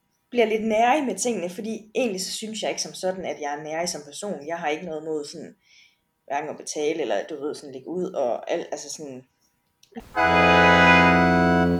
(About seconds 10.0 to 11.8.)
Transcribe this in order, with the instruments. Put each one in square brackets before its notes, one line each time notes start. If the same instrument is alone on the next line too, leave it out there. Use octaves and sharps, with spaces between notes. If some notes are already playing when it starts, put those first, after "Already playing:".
[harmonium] F2 [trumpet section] D#4 G#4 B4 [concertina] E4 F#5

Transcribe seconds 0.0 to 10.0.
bliver lidt nærig med tingene, fordi egentlig så synes jeg ikke som sådan, at jeg er nærig som person. Jeg har ikke noget mod sådan, hverken at betale, eller du ved, sådan ligge ud, og alt, altså sådan, mm.